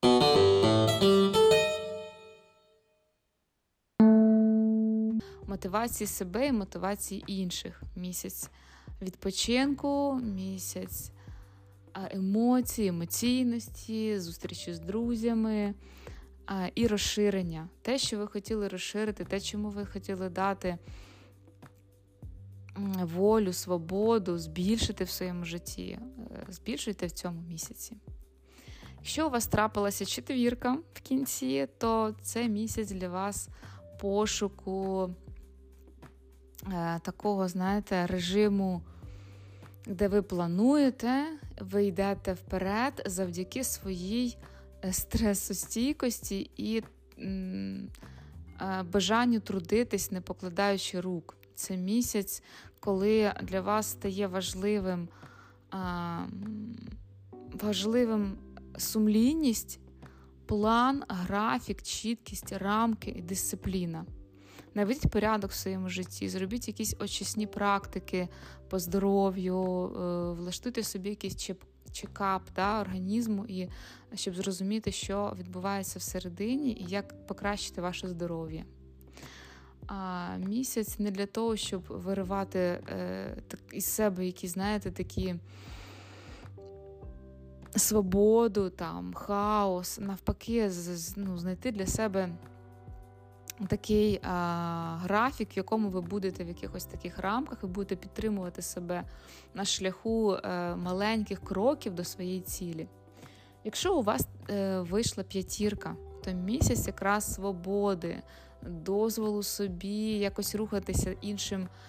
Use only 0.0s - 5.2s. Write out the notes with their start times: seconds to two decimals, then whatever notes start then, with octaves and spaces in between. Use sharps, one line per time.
0.03 B2
0.21 D3
0.35 G2
0.63 A2
0.88 E5
1.01 G3
1.34 A4
1.51 D#5
4.00 A3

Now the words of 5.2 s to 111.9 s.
мотивації себе і мотивації інших. Місяць відпочинку, місяць емоцій, емоційності, зустрічі з друзями, і розширення. Те, що ви хотіли розширити, те, чому ви хотіли дати волю, свободу, збільшити в своєму житті, е, збільшуйте в цьому місяці. Якщо у вас трапилася четвірка в кінці, то це місяць для вас пошуку е, такого, знаєте, режиму де ви плануєте, ви йдете вперед завдяки своїй стресостійкості і е, бажанню трудитись, не покладаючи рук. Це місяць, коли для вас стає важливим важливим сумлінність, план, графік, чіткість, рамки і дисципліна. Наведіть порядок в своєму житті, зробіть якісь очисні практики по здоров'ю, е, влаштуйте собі якийсь чекап да, організму, і щоб зрозуміти, що відбувається всередині і як покращити ваше здоров'я. А місяць не для того, щоб виривати е, із себе якісь, знаєте, такі свободу, там, хаос, навпаки, ну, знайти для себе такий а, графік, в якому ви будете в якихось таких рамках, і будете підтримувати себе на шляху а, маленьких кроків до своєї цілі. Якщо у вас е, вийшла п'ятірка, то місяць якраз свободи, дозволу собі якось рухатися іншим